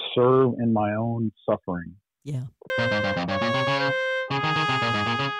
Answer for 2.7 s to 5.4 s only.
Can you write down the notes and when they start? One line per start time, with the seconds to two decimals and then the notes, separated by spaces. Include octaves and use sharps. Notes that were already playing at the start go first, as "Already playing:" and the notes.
Already playing: C5
2.79 A#2
2.91 G#2
3.04 G2
3.17 F2
3.29 G2 C#5
3.42 A#2
3.54 C3
3.67 C#3
3.80 C5
4.31 C#3 G#4
4.44 D#3
4.56 D#3
4.69 C3
4.82 A#2
4.94 G#2
5.07 A#2
5.19 C#3